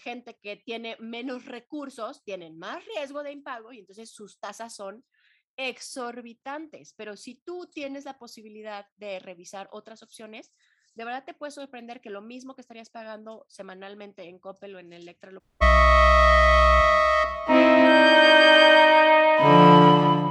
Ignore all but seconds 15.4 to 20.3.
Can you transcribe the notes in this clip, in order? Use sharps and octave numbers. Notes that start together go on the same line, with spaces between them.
B1 D#5 E5 C#6
C4 D#4 E4 C5 E5
D5 G6
D3 F3 B5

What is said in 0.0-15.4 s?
gente que tiene menos recursos, tienen más riesgo de impago y entonces sus tasas son exorbitantes. Pero si tú tienes la posibilidad de revisar otras opciones, de verdad te puede sorprender que lo mismo que estarías pagando semanalmente en Coppel o en Electra lo